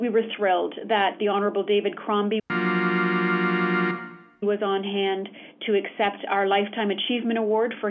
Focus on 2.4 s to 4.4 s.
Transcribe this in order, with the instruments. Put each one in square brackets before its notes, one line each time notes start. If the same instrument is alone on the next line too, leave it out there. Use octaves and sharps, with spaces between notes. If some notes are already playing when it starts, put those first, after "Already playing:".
[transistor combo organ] F3 F#3 A#3 D4 F4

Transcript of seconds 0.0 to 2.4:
we were thrilled that the Honorable David Crombie